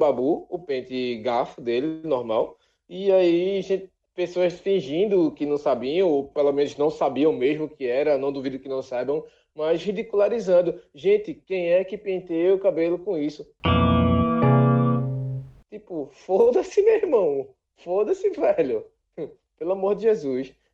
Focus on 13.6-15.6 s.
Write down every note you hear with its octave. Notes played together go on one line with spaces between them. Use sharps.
B1 F2 E3 A#3
C3 G#4 D5